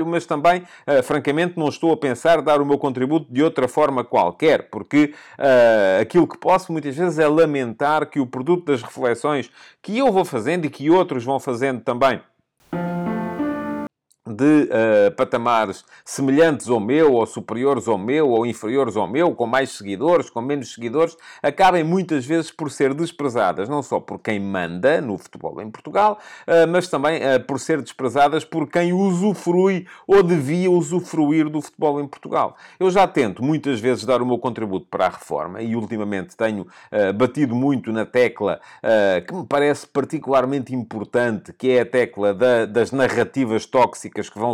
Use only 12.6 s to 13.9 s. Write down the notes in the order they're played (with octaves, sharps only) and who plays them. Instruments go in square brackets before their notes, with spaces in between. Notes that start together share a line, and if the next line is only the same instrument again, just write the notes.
[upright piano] F3
A3
D4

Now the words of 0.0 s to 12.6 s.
mas também, francamente, não estou a pensar dar o meu contributo de outra forma qualquer, porque aquilo que posso muitas vezes é lamentar que o produto das reflexões que eu vou fazendo e que outros vão fazendo fazendo também